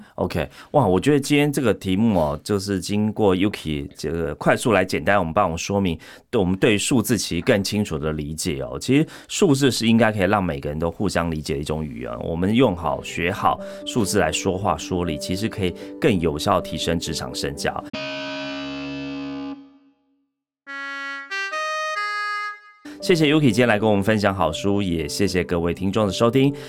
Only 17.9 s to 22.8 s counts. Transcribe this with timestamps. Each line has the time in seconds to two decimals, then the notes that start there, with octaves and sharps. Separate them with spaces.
17.94 C#4 D#5
20.67 C#4
21.31 G4
21.52 D#5
21.96 G#4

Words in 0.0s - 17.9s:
，OK，哇，我觉得今天这个题目哦，就是经过 Yuki 这个快速来简单，我们帮我们说明，对我们对数字其实更清楚。的理解哦，其实数字是应该可以让每个人都互相理解的一种语言。我们用好学好数字来说话说理，其实可以更有效提升职场身价。